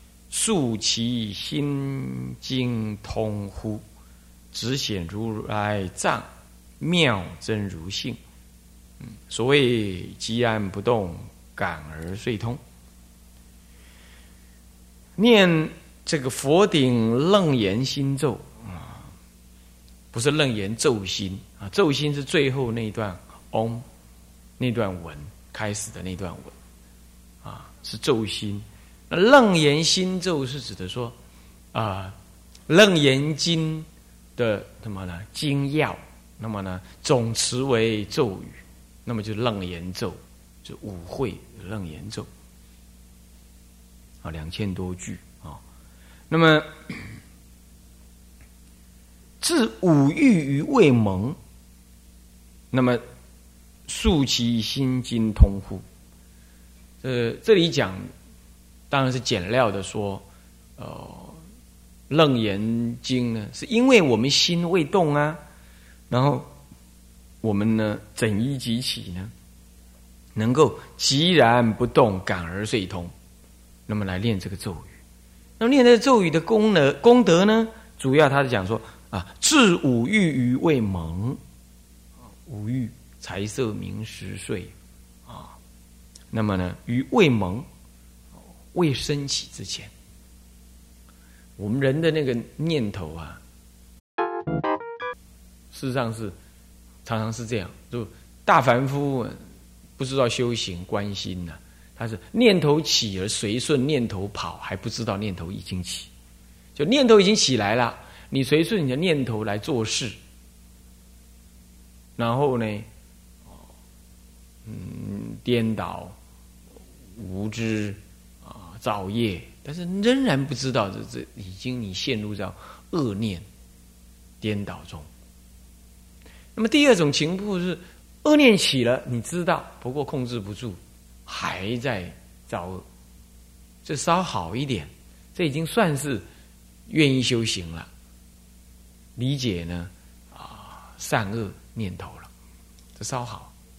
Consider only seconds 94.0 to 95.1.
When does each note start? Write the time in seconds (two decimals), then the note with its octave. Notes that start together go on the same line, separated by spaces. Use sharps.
94.18 F4 G4 A4 G#5
94.47 D2 C#3 E3 F5
94.64 D#4 G4 C5 G#5 A#5 B5
94.80 A#4
95.00 B4 D6 G#6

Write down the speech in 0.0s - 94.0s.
竖其心经通乎，直显如来藏妙真如性。嗯，所谓寂安不动，感而遂通。念这个佛顶楞严心咒啊，不是楞严咒心啊，咒心是最后那段嗡那段文开始的那段文啊，是咒心。楞严心咒是指的说，啊，楞严经的什么呢？经要，那么呢，总词为咒语，那么就楞严咒，就五会楞严咒，啊，两千多句啊。那么，自五欲于未蒙，那么肃其心经通乎？呃，这里讲。当然是简料的说，呃，《楞严经》呢，是因为我们心未动啊，然后我们呢，整一即起呢，能够寂然不动，感而遂通，那么来念这个咒语。那么念这个咒语的功能功德呢，主要他是讲说啊，治五欲于未蒙，五欲财色名食睡啊，那么呢，于未蒙。未升起之前，我们人的那个念头啊，